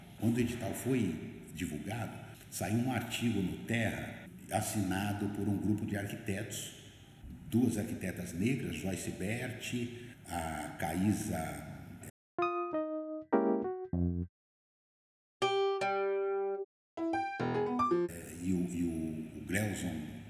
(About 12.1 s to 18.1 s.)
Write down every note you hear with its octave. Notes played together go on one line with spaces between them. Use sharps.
F4 D#6
D#4 D#5
G#3 A#3 C#4 E4 G4 A#4
F#4
F2
G4
G3
E4
G5
E1
G#4
B3
D6
F3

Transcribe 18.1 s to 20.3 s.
e o, e o, Gleuson,